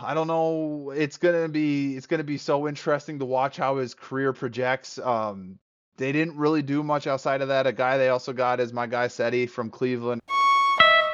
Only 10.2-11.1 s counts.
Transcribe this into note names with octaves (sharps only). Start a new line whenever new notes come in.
C#6
D#5 E5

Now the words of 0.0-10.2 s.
I don't know. It's gonna be it's gonna be so interesting to watch how his career projects. Um, they didn't really do much outside of that. A guy they also got is my guy Sedi from Cleveland.